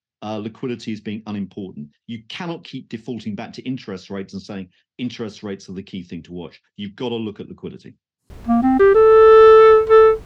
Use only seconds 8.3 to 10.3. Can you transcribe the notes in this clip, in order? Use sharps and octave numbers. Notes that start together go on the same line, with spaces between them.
A#3
C4
G4
A4
A4